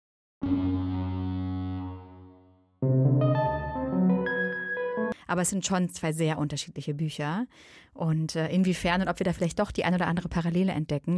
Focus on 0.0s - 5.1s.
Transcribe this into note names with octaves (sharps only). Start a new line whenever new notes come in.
F#2 C#4
C3
D3
D#5
A5
D2
C4
F#3
B4
G#6
G#6
B4
A3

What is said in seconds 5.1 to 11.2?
aber es sind schon zwei sehr unterschiedliche Bücher. Und äh, inwiefern und ob wir da vielleicht doch die ein oder andere Parallele entdecken,